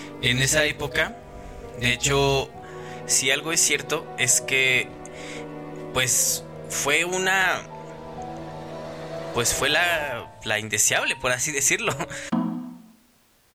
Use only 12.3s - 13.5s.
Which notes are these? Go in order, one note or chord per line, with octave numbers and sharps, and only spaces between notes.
F3 A3 B3 D#4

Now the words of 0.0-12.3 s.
en esa época. De hecho, si algo es cierto es que pues fue una pues fue la, la indeseable, por así decirlo.